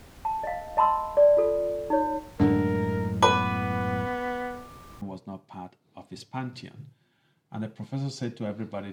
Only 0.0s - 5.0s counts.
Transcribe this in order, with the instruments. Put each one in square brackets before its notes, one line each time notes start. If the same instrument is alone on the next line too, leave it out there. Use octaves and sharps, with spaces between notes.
[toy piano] A5
D#5 F5
D#5 A5 B5 C6 E6
D5
F4 A4
D#4 C#5
[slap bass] F#2 A2 G#3 [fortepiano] D3 [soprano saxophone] A#4
[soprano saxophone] B3 [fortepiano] B4 [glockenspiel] D6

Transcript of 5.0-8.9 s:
was not part of his pantheon. And the professor said to everybody